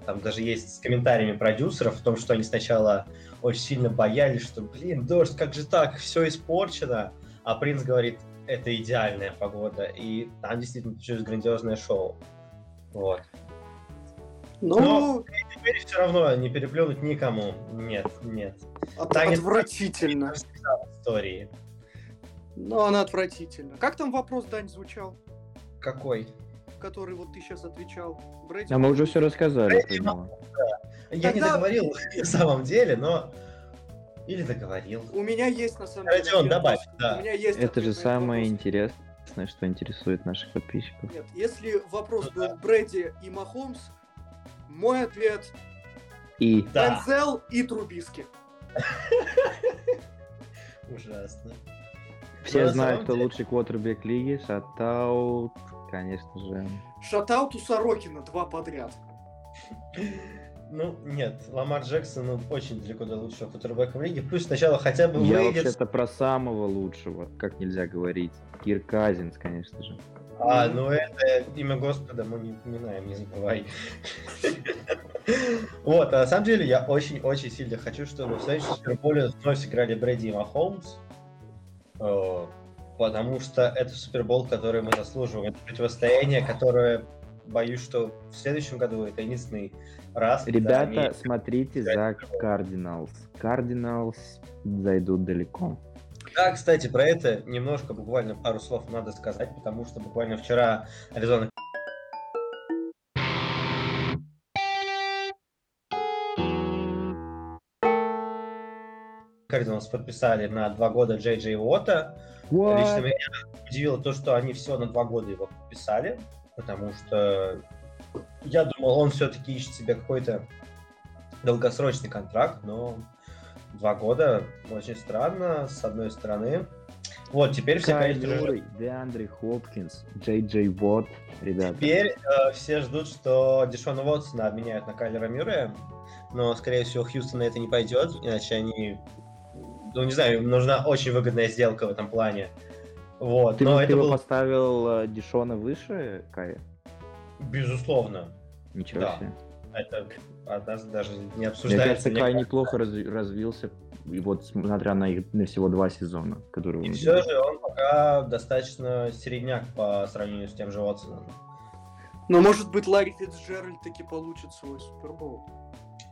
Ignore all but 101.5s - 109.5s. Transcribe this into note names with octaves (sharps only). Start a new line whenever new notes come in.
B5
D5
C#5
A5
A#4
C5
E4
E2 C3
G4 G5
G#4 A4 F#5
E2 F#3
A3 A#4 G5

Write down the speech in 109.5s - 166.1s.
Cardinals подписали на два года Джей Джей Уота. Лично меня удивило то, что они все на два года его подписали, потому что я думал, он все-таки ищет себе какой-то долгосрочный контракт, но два года очень странно, с одной стороны. Вот, теперь все, конечно же... Деандре Хопкинс, Джей Джей Вот, ребята. Теперь э, все ждут, что Дешона Уотсона обменяют на Кайлера Мюррея, но, скорее всего, Хьюстон на это не пойдет, иначе они... Ну, не знаю, им нужна очень выгодная сделка в этом плане. Вот, ты, но ты это его был... поставил э, Дешона выше Кая? Безусловно. Ничего да. себе. Это от нас даже не обсуждается. Мне кажется, Кай неплохо раз, развился, и вот смотря на их на всего два сезона, которые И он все же он пока достаточно середняк по сравнению с тем же Уотсоном. Но может быть Ларри Фитцджеральд таки получит свой Супербол.